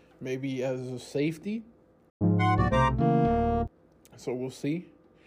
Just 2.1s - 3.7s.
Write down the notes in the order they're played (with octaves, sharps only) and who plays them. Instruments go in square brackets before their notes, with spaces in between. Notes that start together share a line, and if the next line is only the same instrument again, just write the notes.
[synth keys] G#2 F3
[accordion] F#5 C6
[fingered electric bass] C2 A#2 [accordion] F#4 D5
[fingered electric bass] B1 C3 [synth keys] A3 [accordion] C5 A#5 D6
[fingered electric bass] C#3 E3 [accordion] A#3
[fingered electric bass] D1